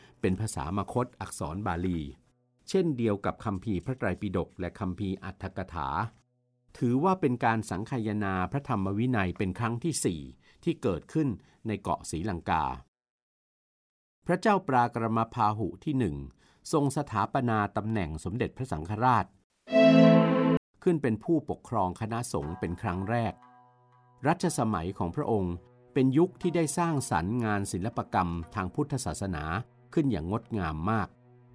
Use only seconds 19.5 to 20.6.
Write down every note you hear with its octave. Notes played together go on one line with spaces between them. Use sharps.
E3 A3 C4 E5